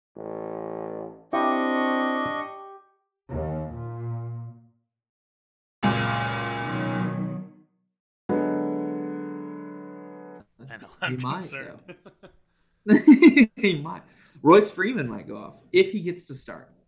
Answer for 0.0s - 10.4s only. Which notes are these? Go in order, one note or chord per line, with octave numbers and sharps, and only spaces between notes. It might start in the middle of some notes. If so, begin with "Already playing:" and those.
A1
C4 D4 E4 G4 D#5 C#6
D#2
A#2
C#2 F#2 A#2
B2 D#3 F#3
D3 F#3 G#3 B3